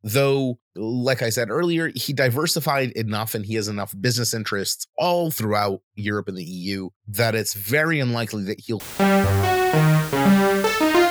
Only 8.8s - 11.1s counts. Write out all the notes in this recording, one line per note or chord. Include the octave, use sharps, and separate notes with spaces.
G3
G2
F#4
D#3
C#3
G3
A4
D#4
F4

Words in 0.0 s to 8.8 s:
Though, like I said earlier, he diversified enough and he has enough business interests all throughout Europe and the EU that it's very unlikely that he'll